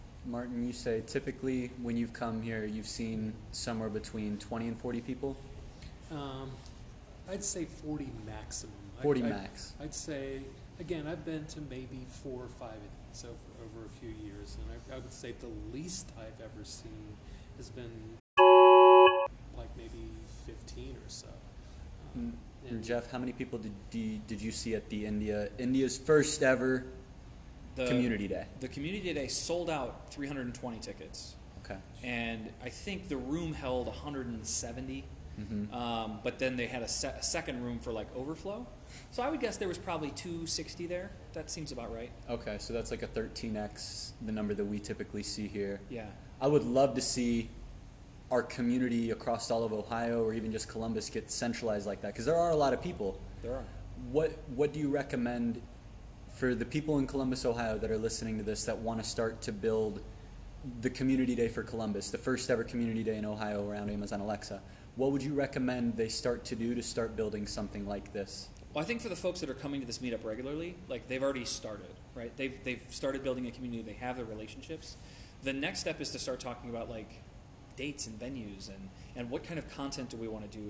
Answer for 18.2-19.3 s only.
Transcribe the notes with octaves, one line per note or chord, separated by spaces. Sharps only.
F#4 C#5 G#5 A5 B5